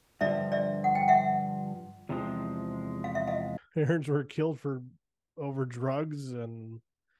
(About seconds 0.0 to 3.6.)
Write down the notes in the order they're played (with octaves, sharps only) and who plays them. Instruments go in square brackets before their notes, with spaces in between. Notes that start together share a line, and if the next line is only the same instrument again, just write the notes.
[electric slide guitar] G2 D3 F3 [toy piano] D5 E5
[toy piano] D5 E5
F#5
G5
E5 F#5
[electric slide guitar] E2 C3 F3 G#3
[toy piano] F5
E5
D#5 F5